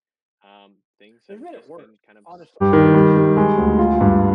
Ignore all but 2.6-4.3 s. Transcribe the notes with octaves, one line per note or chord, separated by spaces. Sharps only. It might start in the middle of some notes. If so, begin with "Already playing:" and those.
Already playing: G2 G4
D#3
G3
G3
G#3
D2
F4
G2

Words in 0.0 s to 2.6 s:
Um, things have just been kind of honestly.